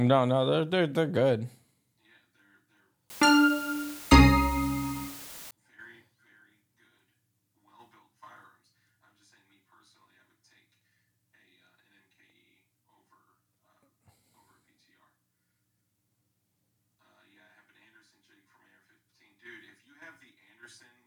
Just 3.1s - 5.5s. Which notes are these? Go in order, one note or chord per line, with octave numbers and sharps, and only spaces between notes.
D4 F6
C2 C#4 A#5 D#6 C7